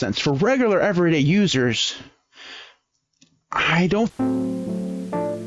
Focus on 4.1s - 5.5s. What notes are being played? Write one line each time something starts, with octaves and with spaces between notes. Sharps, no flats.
A2 F#3 A3 C4
A2 F#3 A3
A2 F3 A3 D4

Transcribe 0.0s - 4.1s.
sense. For regular everyday users, I don't